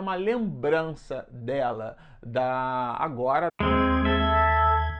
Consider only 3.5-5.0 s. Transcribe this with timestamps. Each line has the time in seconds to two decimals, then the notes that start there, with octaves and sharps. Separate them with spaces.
3.60 D#2 G#3 C4 G#6
4.05 A4 E5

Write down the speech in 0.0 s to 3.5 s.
uma lembrança dela, da agora